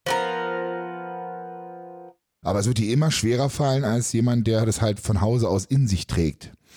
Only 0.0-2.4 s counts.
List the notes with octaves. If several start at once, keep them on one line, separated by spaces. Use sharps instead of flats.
F3 B3 A#4